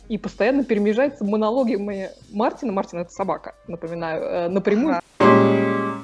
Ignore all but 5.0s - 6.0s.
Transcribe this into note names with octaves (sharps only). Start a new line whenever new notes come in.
A#2 G3 G#3 C#4 C6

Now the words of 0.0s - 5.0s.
И постоянно перемежается монологами Мартина. Мартин— это собака, напоминаю, э, напрямую ага.